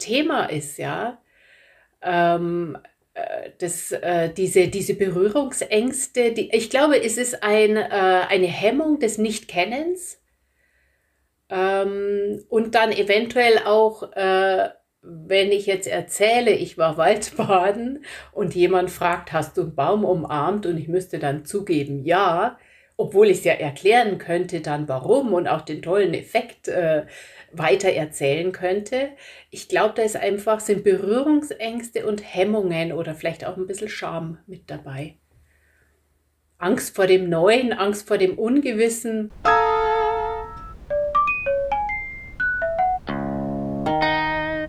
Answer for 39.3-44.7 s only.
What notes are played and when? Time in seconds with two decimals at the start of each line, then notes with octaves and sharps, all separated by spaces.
39.45 A4 F5 A#5 D#6 E6 G#6
40.90 D5
41.15 D6
41.27 D#7
41.46 C#5
41.72 G#5
41.89 C7
42.40 F#6
42.62 E5
42.79 F#5
43.09 C#2
43.86 D#3
44.02 D#4 F#5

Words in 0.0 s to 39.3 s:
Thema ist, ja. Ähm, äh, das, äh, diese, diese Berührungsängste, die, ich glaube, es ist ein, äh, eine Hemmung des Nichtkennens ähm, und dann eventuell auch, äh, wenn ich jetzt erzähle, ich war Waldbaden und jemand fragt, hast du einen Baum umarmt und ich müsste dann zugeben, ja, obwohl ich es ja erklären könnte, dann warum und auch den tollen Effekt äh, weiter erzählen könnte. Ich glaube, da ist einfach, sind Berührungsängste und Hemmungen oder vielleicht auch ein bisschen Scham mit dabei. Angst vor dem Neuen, Angst vor dem Ungewissen,